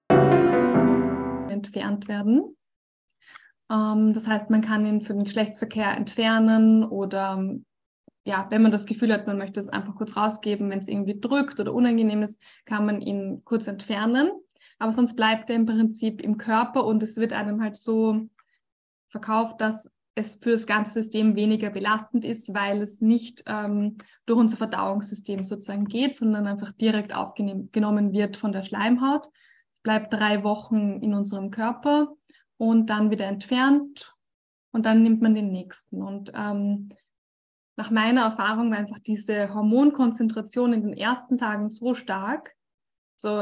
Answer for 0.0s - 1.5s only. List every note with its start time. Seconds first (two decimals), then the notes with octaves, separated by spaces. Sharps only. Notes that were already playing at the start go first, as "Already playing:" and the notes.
0.10 C#2 C#3 E3 G3 F#4
0.32 F4
0.53 B3
0.74 E2 C3 E3 G3